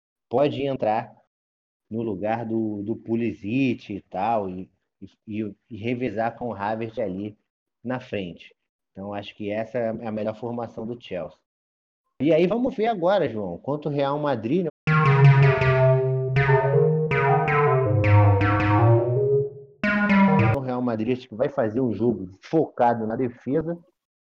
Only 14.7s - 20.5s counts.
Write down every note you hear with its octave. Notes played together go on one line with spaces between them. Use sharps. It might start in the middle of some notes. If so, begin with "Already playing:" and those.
D#3
C#3
C#3
C3
C3
C#3
C3
C#3
D#3
C#3
D#3
D3
C3
G#2
G#2
G2
G#2
G#2
A#2
B2
C#3
G#3
G3
D#3
A2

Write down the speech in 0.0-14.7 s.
pode entrar no lugar do, do Pulisic e tal, e, e, e revezar com o Havertz ali na frente. Então acho que essa é a melhor formação do Chelsea. E aí vamos ver agora, João, quanto o Real Madrid, né?